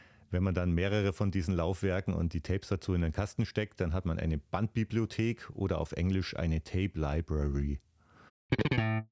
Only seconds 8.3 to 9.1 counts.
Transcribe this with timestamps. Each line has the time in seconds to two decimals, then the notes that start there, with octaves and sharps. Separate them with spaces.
8.52 A#2
8.58 G2
8.65 D3
8.71 B2
8.78 A2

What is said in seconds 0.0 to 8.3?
Wenn man dann mehrere von diesen Laufwerken und die Tapes dazu in den Kasten steckt, dann hat man eine Bandbibliothek oder auf Englisch eine Tape Library.